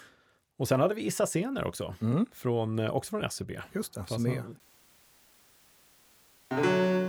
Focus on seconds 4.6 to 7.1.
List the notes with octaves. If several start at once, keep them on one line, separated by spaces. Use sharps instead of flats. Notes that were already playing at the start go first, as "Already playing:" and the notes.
C3
D3
F#3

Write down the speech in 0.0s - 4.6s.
Och sen hade vi Issa Sener också, Mm, från, eh, också från SEB. just det, Fast som är